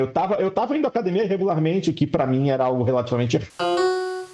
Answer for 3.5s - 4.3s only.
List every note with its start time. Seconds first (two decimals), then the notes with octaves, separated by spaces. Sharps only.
3.60 F3
3.77 F#4